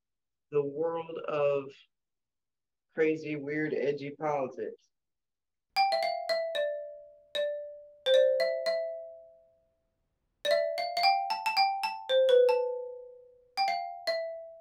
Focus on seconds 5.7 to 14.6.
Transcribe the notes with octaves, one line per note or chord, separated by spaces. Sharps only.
G5
E5
F5
E5
D5
D5
C5
D5
E5
E5
D5
E5
F5
F5
G5
A5
A5
G5
A5
C5
B4
A5
G5
F5
E5